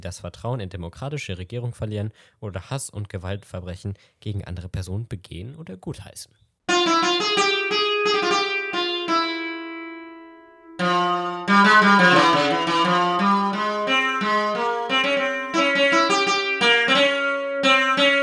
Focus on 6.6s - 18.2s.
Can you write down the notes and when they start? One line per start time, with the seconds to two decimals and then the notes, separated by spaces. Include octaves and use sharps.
6.69 F4
6.86 E4
7.02 F4
7.20 G#4
7.37 G4
7.71 G#4
8.05 G#4
8.14 G4
8.22 F4
8.31 G4
8.73 F4
9.08 E4
10.79 F3
11.48 G3
11.64 G#3
11.82 G3
11.99 F3
12.12 C#3
12.16 E3
12.33 C#3
12.51 E3
12.67 E3
12.85 F3
13.19 G3
13.53 G#3
13.87 C4
14.21 G#3
14.55 A#3
14.89 C4
15.04 C#4
15.17 C4
15.54 E4
15.58 C#4
15.75 C#4
15.92 E4
16.10 G4
16.27 G4
16.61 A#3
16.88 C4
16.95 C#4
17.63 C4
17.97 C#4